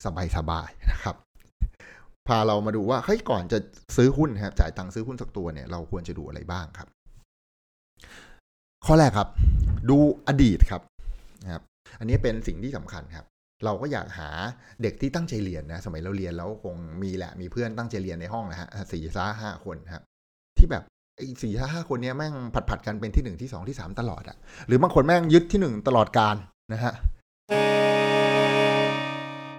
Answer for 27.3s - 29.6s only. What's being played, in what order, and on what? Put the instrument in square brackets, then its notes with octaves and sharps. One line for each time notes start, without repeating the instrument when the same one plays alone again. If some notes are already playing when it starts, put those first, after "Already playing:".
[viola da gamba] C#3 D#4 D5 [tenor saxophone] G#3